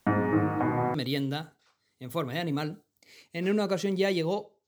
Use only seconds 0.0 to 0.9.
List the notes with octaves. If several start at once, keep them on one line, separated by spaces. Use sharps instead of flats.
G#2
D#3
B2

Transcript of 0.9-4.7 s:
merienda en forma de animal, en una ocasión ya llegó